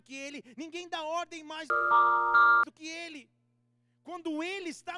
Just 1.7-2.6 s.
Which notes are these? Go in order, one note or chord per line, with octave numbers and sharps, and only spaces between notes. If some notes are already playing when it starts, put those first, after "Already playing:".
Already playing: F4 A#4 D5 D6 D#6 F6
A#5 D6
D6 F6